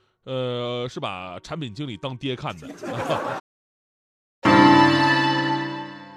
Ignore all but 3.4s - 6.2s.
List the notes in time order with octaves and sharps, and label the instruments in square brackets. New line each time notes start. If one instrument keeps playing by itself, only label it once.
[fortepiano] G2 [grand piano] C#3 C4 D4 [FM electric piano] E4 C5 [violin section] A5 B5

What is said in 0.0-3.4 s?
呃，是把产品经理当爹看的；